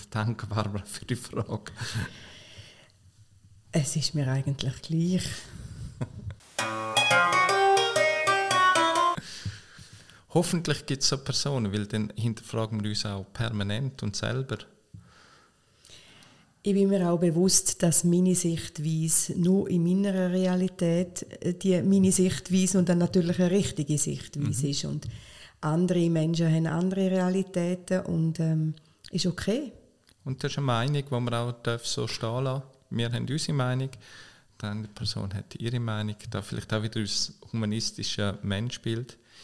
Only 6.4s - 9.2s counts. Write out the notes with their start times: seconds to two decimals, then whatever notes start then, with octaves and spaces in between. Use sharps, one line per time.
6.59 A2
6.97 G#5
7.11 F3
7.32 F#4
7.49 G4
7.77 A#4
7.96 D#4
8.27 G4
8.51 F#4
8.75 E4
8.95 F4